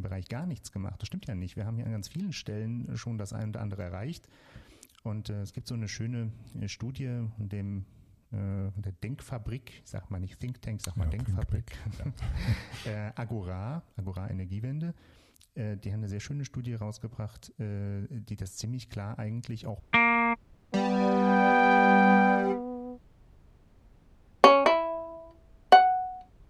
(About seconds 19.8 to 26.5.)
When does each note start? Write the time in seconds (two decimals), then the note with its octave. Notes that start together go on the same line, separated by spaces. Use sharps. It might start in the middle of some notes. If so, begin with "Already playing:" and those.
19.94 A#3
20.74 G3 B3
21.25 G5
24.44 C#4
24.66 E4
25.72 F#5